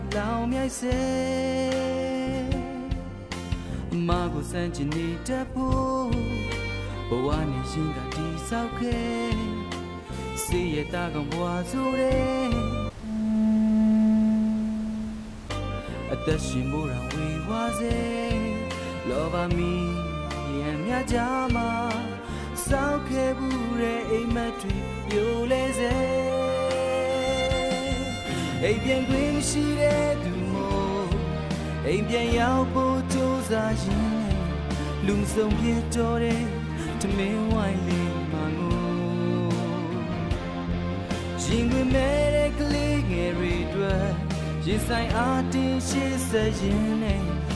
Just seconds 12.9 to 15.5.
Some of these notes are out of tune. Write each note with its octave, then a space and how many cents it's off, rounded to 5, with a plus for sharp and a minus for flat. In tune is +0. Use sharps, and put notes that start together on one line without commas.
A3 -20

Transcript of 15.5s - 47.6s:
အသက်ရှင်ဖို့ရဝေ ဝါစေလောဘမီရံမြကြမှာစောက်ခဲ့ဘူးတဲ့အိမ်မက်တွေပြိုလဲစေအိမ်ပြန်ခွင့်မရှိတဲ့သူမို့အိမ်ပြန်ရောက်ဖို့ကြိုးစားရင်လူဆုံးပြတော်တဲ့တမင်းဝိုင်းလေးမငိုရင်ဝင်မဲ့တဲ့ကလေးငယ်တွေအတွက်ရင်ဆိုင်အားတင်းရှိစေရင်နဲ့